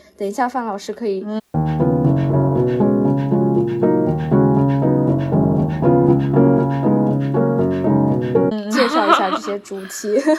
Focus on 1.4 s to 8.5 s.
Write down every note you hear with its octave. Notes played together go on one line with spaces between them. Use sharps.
D#2
C#3 F3 B3 F4
F#1
F#2 C#3
B2
G#3 C#4
C#3
F3 G#3 C#4 F#4
A#2
F#3 A#3 D#4
D#2
C#3 G#3 C#4 F#4
C#3
F#3 B3 D#4
F#1
F#2 D#3 G#3 C#4
D#2
C#3 F3 B3 F4
C#2
C#3 F#3 A#3 C#4
C#3
G#3 B3 D#4
C#3
F#3 A#3 C#4 F#4
F#2
C#3 G#3 D#4
B2
F#3 C#4 F#4 A#4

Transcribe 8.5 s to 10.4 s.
介绍一下这些主题。